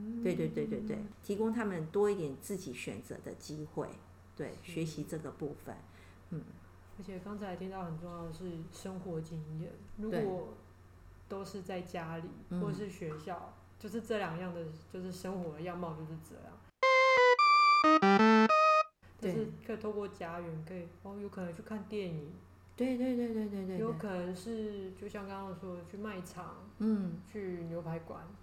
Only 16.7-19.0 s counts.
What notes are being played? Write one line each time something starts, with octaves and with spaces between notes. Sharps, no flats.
C5
B4
D6
D#4
G3
A3
D#5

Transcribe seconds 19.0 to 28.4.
但是可以透过家园，可以哦，有可能去看电影。对对对对对对。有可能是就像刚刚说的，去卖场，嗯，去牛排馆，